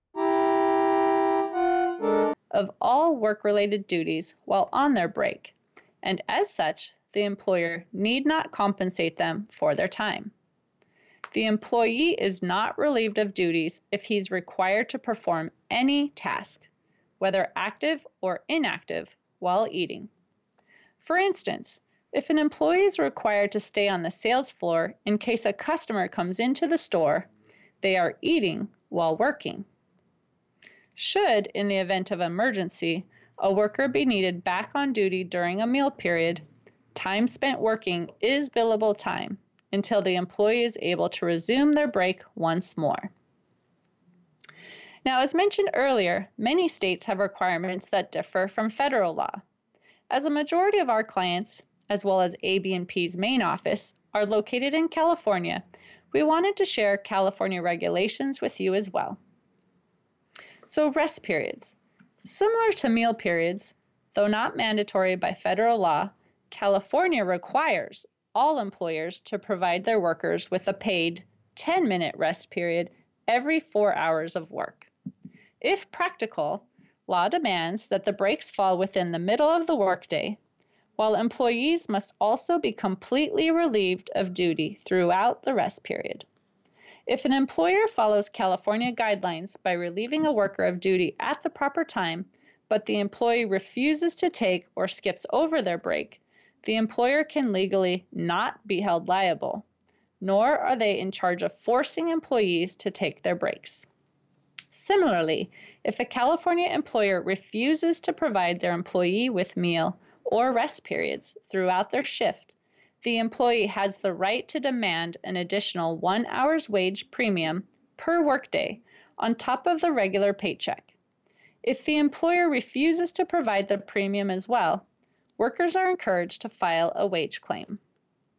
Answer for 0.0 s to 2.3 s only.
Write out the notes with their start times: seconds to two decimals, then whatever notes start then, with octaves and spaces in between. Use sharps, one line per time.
0.17 E4 G4 A#5
1.53 F4 F#5
2.01 G#3 D4 A4 A#4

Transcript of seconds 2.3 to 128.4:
of all work related duties while on their break, and as such, the employer need not compensate them for their time. The employee is not relieved of duties if he's required to perform any task, whether active or inactive, while eating. For instance, if an employee is required to stay on the sales floor in case a customer comes into the store, they are eating while working. Should, in the event of emergency, a worker be needed back on duty during a meal period, time spent working is billable time until the employee is able to resume their break once more. Now, as mentioned earlier, many states have requirements that differ from federal law. As a majority of our clients, as well as ABNP's main office, are located in California, we wanted to share California regulations with you as well. So, rest periods. Similar to meal periods, though not mandatory by federal law, California requires all employers to provide their workers with a paid 10 minute rest period every four hours of work. If practical, law demands that the breaks fall within the middle of the workday, while employees must also be completely relieved of duty throughout the rest period. If an employer follows California guidelines by relieving a worker of duty at the proper time, but the employee refuses to take or skips over their break, the employer can legally not be held liable, nor are they in charge of forcing employees to take their breaks. Similarly, if a California employer refuses to provide their employee with meal or rest periods throughout their shift, the employee has the right to demand an additional one hour's wage premium per workday on top of the regular paycheck. If the employer refuses to provide the premium as well, workers are encouraged to file a wage claim.